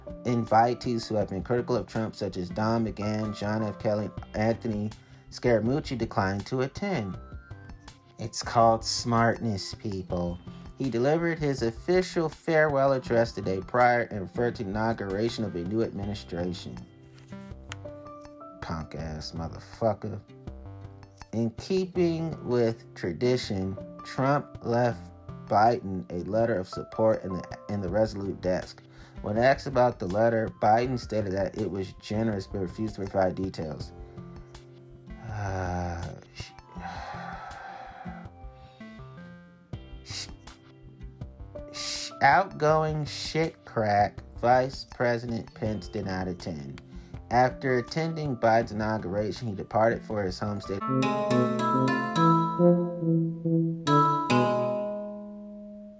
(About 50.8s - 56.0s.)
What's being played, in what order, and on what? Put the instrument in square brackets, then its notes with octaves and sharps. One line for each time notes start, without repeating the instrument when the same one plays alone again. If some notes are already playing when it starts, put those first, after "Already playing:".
Already playing: [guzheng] A3
[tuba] C3
[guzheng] G#3
[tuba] B2 [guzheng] A3
[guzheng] E4
[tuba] C3
[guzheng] F4
[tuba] E3 [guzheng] E4
[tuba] F3
E3
E3
[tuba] D3 [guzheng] E4
[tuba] B2 [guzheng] G#3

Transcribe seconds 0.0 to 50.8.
invitees who have been critical of Trump, such as Don McGahn, John F. Kelly, Anthony Scaramucci, declined to attend. It's called smartness, people. He delivered his official farewell address the day prior and referred to the inauguration of a new administration. Punk ass motherfucker. In keeping with tradition, Trump left Biden a letter of support in the in the Resolute desk. When asked about the letter, Biden stated that it was generous but refused to provide details. Uh, outgoing shit crack Vice President Pence did not attend. After attending Biden's inauguration, he departed for his home state